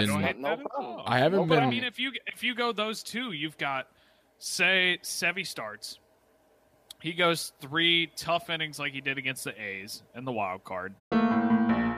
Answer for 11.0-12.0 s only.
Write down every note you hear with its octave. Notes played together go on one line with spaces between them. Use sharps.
A3 A#3
A2
A2
A#1